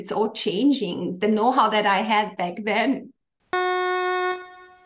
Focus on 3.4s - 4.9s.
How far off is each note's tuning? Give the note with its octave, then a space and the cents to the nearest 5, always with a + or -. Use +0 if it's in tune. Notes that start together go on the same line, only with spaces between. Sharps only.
F#4 -25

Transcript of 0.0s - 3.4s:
it's all changing. The know-how that I had back then